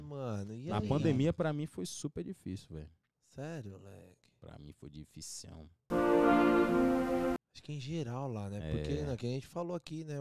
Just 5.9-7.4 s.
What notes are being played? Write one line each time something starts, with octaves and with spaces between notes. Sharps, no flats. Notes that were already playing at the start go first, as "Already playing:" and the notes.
Already playing: F3 A#3 D4
F4
F3 C4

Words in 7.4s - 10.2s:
Acho que em geral lá, né? É. Porque, né, que a gente falou aqui, né?